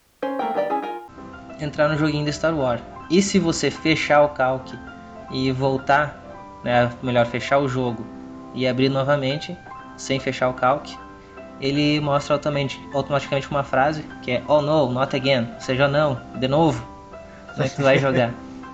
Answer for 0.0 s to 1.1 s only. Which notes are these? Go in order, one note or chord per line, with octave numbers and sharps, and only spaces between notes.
C#4 C5
A3 A#3 A#4 G5
D#3 B3 G4 D5 G5
C#4 E4 G#4
F4 A#4 G#5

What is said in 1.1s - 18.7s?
entrar no joguinho de Star Wars. E se você fechar o calc e voltar, né, melhor fechar o jogo e abrir novamente, sem fechar o calc, ele mostra automaticamente, automaticamente uma frase que é Oh no, not again, ou seja, não, de novo. Como é que tu vai jogar?